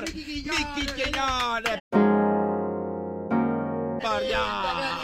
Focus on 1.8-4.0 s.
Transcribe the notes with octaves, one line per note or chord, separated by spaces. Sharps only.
F#2 F3 G#3 D#4 G#4
F#2 D#3 A#3 C#4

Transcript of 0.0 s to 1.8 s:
Vicky Quiñones.